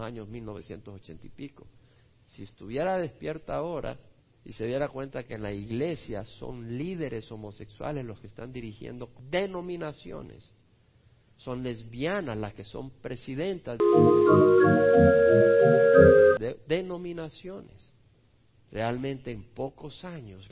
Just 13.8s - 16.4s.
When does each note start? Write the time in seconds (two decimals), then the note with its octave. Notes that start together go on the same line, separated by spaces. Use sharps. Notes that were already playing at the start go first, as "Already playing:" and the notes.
Already playing: F4 G#4
13.94 G#2 D#3 A#3
14.27 G#2 D#3 G#3 F#4 A#4
14.61 G#2 D#3 F#3 A#3 A#4 C#5
14.94 F2 D#3 F#3 A#3
15.28 A#2 G#3
15.61 C3 D#3 A#3
15.94 F2 D#3 F#3 G#4 C5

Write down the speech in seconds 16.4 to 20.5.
de denominaciones. Realmente en pocos años